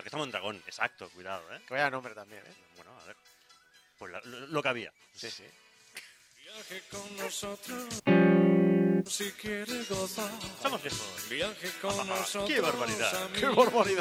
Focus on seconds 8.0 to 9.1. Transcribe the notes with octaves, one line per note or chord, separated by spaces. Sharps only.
F3 G3 C#4